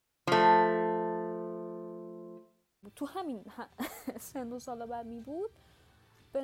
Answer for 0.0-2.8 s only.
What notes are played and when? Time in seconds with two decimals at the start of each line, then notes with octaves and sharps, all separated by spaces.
0.27 F3 A3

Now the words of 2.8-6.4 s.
بود. تو همین سن و سالا بعد می بود به